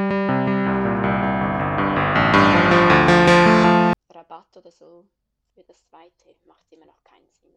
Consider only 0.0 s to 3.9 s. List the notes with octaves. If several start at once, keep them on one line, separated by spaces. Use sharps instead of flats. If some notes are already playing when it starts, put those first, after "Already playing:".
Already playing: G3
G3
C3
G3
C2
A#2
C2
C2
G1
G1
G2
G1
A1
G2
F3
F3
D2
F3
F3
A3
F3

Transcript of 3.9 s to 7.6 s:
Rabatt oder so für das zweite macht immer noch keinen Sinn.